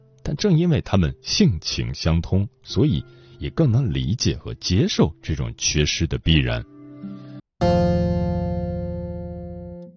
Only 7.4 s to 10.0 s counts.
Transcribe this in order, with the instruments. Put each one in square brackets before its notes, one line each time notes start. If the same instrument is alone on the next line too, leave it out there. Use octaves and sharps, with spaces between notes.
[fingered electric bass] F#1 D#2 A2 [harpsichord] F3